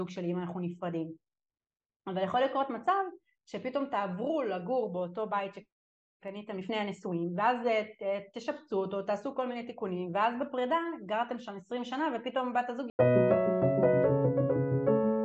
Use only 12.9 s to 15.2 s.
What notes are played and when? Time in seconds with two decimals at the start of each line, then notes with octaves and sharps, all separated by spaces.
12.99 B2 B4 D#5
13.15 F#3
13.30 F#3 C#5 E5
13.46 F#3
13.62 C#3 C#5 E5
13.78 F#3
13.83 B4 D#5
13.93 C#3
14.04 C#3 A4 C#5
14.24 C#3 B4
14.37 C#3 C#5
14.49 G#4 B4
14.56 C#3
14.71 C#3
14.87 A3 A4 C#5
15.03 A3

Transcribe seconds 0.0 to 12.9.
זוג שלי אם אנחנו נפרדים. אבל יכול לקרות מצב שפתאום תעברו לגור באותו בית שקניתם לפני הנישואים, ואז uh, תשפצו אותו, תעשו כל מיני תיקונים, ואז בפרידה גרתם שם 20 שנה, ופתאום בת הזוג